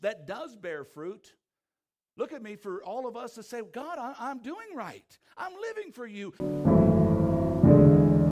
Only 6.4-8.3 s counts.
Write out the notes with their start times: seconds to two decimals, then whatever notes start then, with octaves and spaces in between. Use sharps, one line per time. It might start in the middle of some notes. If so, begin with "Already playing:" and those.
Already playing: D3 F#3 B3
6.65 G#1 F#2 E3 A3 E4
7.63 E2 D3 G#3